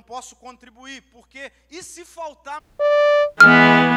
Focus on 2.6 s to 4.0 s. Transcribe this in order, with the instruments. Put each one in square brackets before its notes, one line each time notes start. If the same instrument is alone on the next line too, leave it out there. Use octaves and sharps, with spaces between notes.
[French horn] D5
[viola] E3 B3 [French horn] G#3 [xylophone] F6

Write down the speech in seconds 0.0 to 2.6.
posso contribuir, porque e se faltar